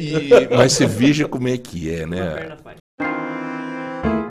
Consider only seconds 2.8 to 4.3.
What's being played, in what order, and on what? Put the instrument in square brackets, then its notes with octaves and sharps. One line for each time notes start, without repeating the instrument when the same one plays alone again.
[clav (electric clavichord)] D#3 F4 [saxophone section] E3 C4 [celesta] D4 C7
[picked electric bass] D#2 A3 A#3 [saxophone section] E4 [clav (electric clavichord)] F4 G#4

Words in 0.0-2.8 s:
E- e- mas você veja como é que é, né?